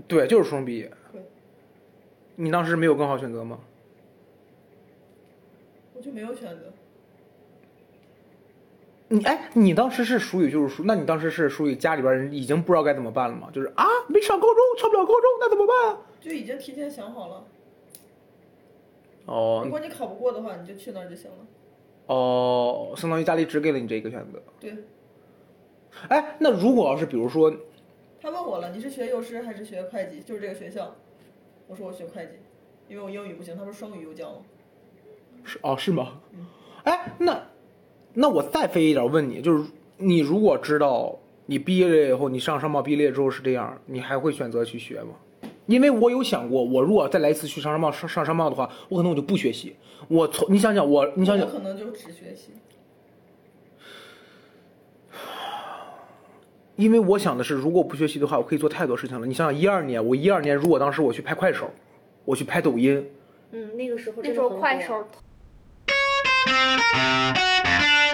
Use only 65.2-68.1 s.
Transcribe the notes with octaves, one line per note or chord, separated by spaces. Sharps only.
C#5
C5
C4
A#4
C3
F#4
F2
D4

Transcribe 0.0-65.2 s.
对，就是初中毕业对。你当时没有更好选择吗？我就没有选择。你哎，你当时是属于就是属，那你当时是属于家里边人已经不知道该怎么办了吗？就是啊，没上高中，上不了高中，那怎么办啊？就已经提前想好了，哦如哦果你考不过的话，你就去那儿就行了。哦，相当于家里只给了你这一个选择。对，哎，那如果要是比如说，他问我了，你是学幼师还是学会计？就是这个学校。我说我学会计，因为我英语不行。他说双语幼教吗。是哦，是吗？哎，那那我再飞一点问你，就是你如果知道你毕业了以后，你上商贸毕业之后是这样，你还会选择去学吗？因为我有想过，我如果再来一次去上商贸上上商贸的话，我可能我就不学习。我从你想想我，你想想我，可能就只学习。因为我想的是，如果不学习的话，我可以做太多事情了。你想想，一二年，我一二年如果当时我去拍快手，我去拍抖音，嗯，那个时候那时候快手